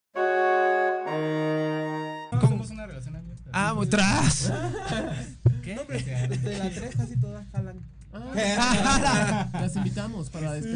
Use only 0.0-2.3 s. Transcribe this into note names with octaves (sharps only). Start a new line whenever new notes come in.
G#3 F#4 C#5
D#3 A#5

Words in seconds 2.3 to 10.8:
No, con- somos una relación abierta. Ah, muy tras. ¿Qué? De las tres casi todas jalan. Ah, las invitamos para despedir.